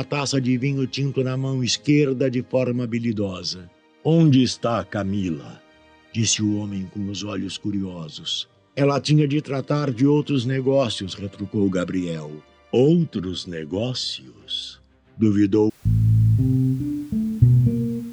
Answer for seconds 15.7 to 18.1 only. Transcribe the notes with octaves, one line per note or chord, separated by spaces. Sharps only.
A1
C3
D4
A3
B2
A#3